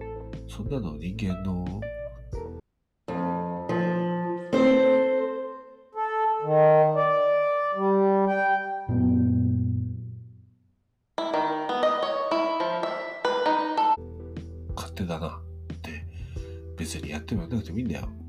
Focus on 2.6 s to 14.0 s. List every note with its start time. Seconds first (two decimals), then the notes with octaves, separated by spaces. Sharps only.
3.08 F2
3.69 F3
4.53 C4 A4 C5
5.95 A4
6.42 D#3
6.95 D5
7.75 G3
8.27 G5
8.88 F#2 A#2 F#3 B3
11.18 E4
11.34 D#3
11.69 B3
11.83 D#5
12.03 C#5
12.31 E4
12.60 F3
12.83 E5
13.25 B4
13.46 D#4
13.77 A4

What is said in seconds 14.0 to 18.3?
勝手だなって別にやってもやんなくてもいいんだよ